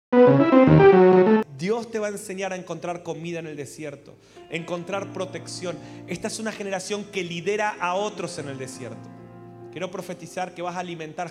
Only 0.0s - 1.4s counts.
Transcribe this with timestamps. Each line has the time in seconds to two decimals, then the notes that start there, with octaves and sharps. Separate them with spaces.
0.13 B3
0.27 C#3
0.40 E4
0.52 C4
0.67 D#2
0.80 G4
0.92 F#3
1.13 F#3
1.26 A3